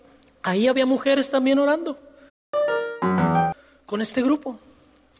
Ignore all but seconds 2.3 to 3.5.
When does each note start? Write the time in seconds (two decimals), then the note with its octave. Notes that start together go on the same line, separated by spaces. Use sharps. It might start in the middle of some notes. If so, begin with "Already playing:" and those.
2.53 D5
2.68 A#4
3.02 F#2
3.18 E2
3.35 G5